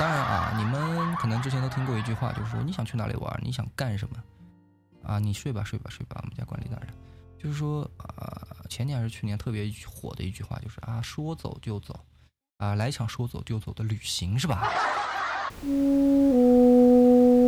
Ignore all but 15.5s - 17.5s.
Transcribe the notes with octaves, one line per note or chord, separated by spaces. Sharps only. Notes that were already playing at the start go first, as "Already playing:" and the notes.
C#4
B3